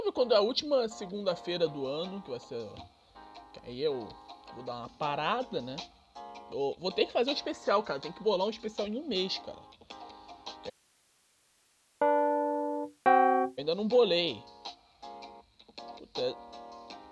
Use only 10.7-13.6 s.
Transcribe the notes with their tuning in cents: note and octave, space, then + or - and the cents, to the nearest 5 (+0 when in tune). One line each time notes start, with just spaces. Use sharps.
D4 -5 B4 -35
C4 +0 F#4 +25 G5 +0